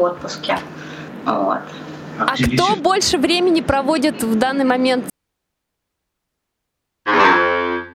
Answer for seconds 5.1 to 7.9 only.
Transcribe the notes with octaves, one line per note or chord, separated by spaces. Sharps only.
G#2
E2
G2
F#2
F2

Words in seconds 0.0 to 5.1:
отпуске. Вот. А кто больше времени проводит в данный момент